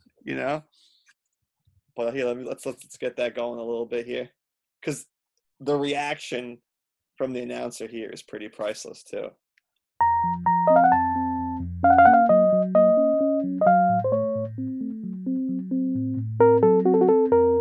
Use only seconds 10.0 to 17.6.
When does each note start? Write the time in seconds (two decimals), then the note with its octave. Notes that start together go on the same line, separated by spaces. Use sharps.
10.01 F2 A#5
10.24 F3
10.46 F3 A#5
10.67 C4 D#5
10.76 F5
10.84 F#5
10.92 F2 A5
11.16 C4
11.39 F2
11.60 F2
11.83 C#4 F5
11.90 F#5
11.98 F5
12.05 A#3 F#5
12.13 F5
12.29 F#3 D#5
12.53 F#3
12.75 A#3 D#5
12.97 C#4
13.21 C#4
13.44 F#3
13.61 D#5
13.67 F#3 F5
13.89 A2
14.04 C5
14.12 A3 C#5
14.35 A2
14.58 C4
14.81 A3
15.04 F#3
15.27 C4
15.49 F#3
15.71 C4
15.95 A2
16.17 A2
16.40 C4 A#4
16.63 F#3 A4
16.85 C4 F#4
16.94 A4
17.01 F#4
17.09 C4 A4
17.32 F2 A#4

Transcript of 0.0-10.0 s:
you know. But here, let me let's let's, let's get that going a little bit here, because the reaction from the announcer here is pretty priceless too.